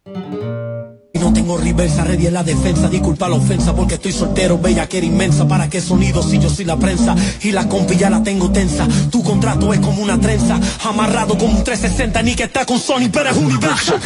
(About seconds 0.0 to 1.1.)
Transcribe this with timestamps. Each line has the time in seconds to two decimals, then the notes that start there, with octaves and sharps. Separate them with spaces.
0.06 G3
0.15 F#3
0.23 D3
0.32 G#3
0.41 A#2